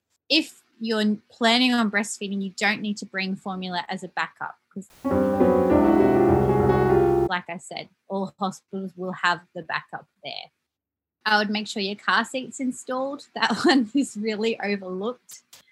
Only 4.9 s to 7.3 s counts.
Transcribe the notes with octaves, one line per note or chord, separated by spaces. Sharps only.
C#4
G2 C4
C4
F#3 B3 C#4
C#2 D4 E4
E4 F#4
C3 E4 F#4
F4 G4
C2 F#4 G#4
F#4 G#4
C2
F#4 G#4
C#3 F4 G4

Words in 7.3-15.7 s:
like I said, all hospitals will have the backup there. I would make sure your car seat's installed. That one is really overlooked.